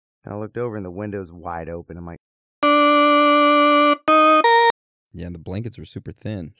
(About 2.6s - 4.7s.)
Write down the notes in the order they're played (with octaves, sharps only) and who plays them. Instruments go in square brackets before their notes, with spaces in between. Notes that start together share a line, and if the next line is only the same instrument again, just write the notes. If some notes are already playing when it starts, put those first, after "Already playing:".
[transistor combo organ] D4
D#4
A#4